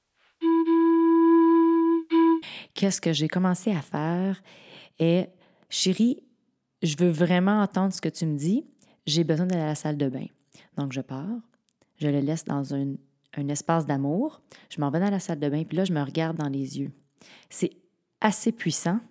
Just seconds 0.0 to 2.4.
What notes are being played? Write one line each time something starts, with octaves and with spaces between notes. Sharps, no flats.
E4
E4
E4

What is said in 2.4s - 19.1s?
qu'est-ce que j'ai commencé à faire? Et chérie, je veux vraiment entendre ce que tu me dis. J'ai besoin d'aller à la salle de bain. Donc, je pars, je le laisse dans un, espace d'amour. Je m'en vais dans la salle de bain, puis là, je me regarde dans les yeux. C'est assez puissant,